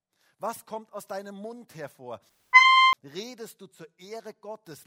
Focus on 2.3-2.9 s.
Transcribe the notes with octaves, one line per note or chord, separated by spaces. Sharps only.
C6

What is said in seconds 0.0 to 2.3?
Was kommt aus deinem Mund hervor?